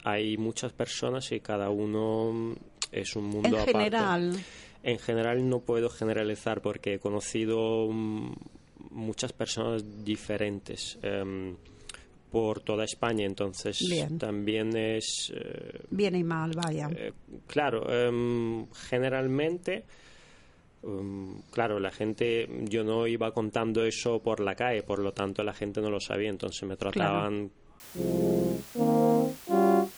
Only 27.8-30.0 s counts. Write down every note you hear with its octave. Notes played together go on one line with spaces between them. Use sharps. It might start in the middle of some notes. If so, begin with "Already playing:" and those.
C2 F3 G#3
D#3 A#3 C4
G3 C#4 F4 F#4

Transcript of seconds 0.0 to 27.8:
hay muchas personas y cada uno mm, es un mundo En aparte. general. En general no puedo generalizar porque he conocido mm, muchas personas diferentes em, por toda España, entonces Bien. también es eh, Bien y mal, vaya. eh, claro, em, generalmente, em, claro, la gente, yo no iba contando eso por la calle, por lo tanto la gente no lo sabía, entonces me trataban